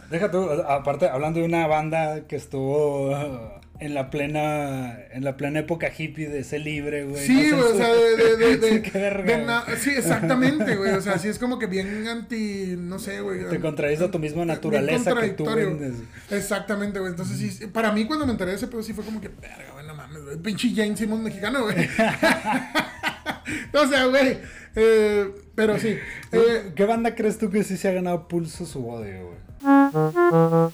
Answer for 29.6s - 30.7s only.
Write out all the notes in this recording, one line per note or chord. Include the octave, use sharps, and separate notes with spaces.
C#4
D#3
F4
E3
E3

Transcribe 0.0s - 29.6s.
Deja tú, aparte, hablando de una banda que estuvo en la plena en la plena época hippie de ser libre, güey. Sí, güey, o sea, de, de, de, sí, exactamente, güey, o sea, sí es como que bien anti, no sé, güey. Te contradices a tu misma naturaleza que tú vendes. Exactamente, güey, entonces sí, para mí cuando me enteré de ese pedo sí fue como que, verga, güey, no mames, güey, pinche James Simmons mexicano, güey. o sea, güey, eh, pero sí, eh, ¿Qué banda crees tú que sí se ha ganado pulso su odio, güey?